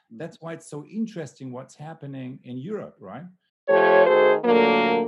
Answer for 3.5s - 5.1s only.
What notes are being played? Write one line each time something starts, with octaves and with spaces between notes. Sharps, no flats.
F3 A3 G4 C5 C#5
D#3 A3 F#4 G#4 A4 C5
A#2 D3 F#3 A3 A#3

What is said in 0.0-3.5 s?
Mm. That's why it's so interesting what's happening in Europe, right?